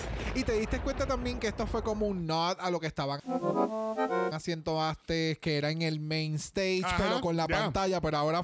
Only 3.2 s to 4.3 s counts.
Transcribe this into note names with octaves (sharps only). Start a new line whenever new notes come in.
F3 B3 C4
D#3 F3 G3 F4
G3 B3 C#4 E4 G#4
A3
C4 A4 D#5 G5
F#3 F4 A#4 C5 F#5